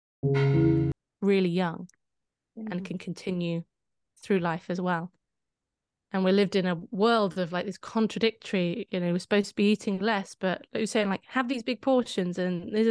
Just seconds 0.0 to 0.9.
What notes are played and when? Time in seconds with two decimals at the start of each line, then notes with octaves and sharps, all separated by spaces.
0.23 C#3
0.53 E2